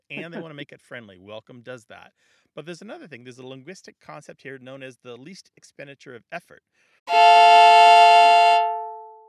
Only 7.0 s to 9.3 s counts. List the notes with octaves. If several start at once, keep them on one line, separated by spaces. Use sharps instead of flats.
A4 F5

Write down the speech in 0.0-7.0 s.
And they want to make it friendly. Welcome does that. But there's another thing. There's a linguistic concept here known as the least expenditure of effort.